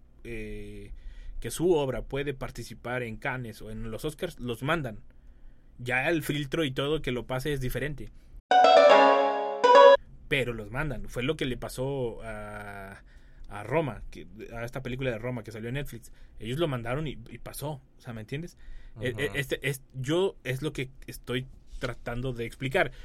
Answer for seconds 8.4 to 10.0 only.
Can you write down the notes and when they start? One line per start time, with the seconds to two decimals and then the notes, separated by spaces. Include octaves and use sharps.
8.51 F#5
8.64 E5
8.77 D5
8.90 C#3 G#3 C#5
9.64 B4
9.75 C#5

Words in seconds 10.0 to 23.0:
pero los mandan. Fue lo que le pasó a, a Roma, que, a esta película de Roma que salió en Netflix. Ellos lo mandaron y, y pasó, o sea, ¿me entiendes? Eh, Ajá. Este, es, yo es lo que estoy tratando de explicar.